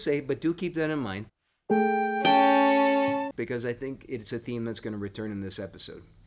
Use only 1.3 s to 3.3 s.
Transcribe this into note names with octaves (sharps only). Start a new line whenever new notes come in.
A3 G#4 A4 G5
C#4 G5 A5